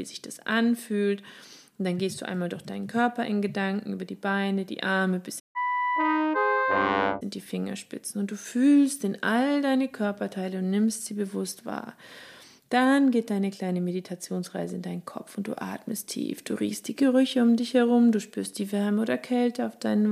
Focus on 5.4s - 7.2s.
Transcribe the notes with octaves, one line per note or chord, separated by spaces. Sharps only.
B5
D#4
G#4 C5
C#2 G2